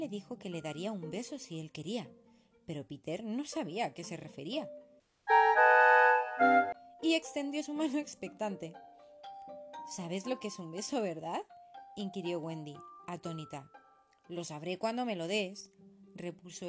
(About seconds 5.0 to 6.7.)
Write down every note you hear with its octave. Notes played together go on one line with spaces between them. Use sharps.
A4 G5 G#5 A#5
B4 D#5 F#5 G#5 A5
G2 C4 F5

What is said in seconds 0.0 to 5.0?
le dijo que le daría un beso si él quería, pero Peter no sabía a qué se refería,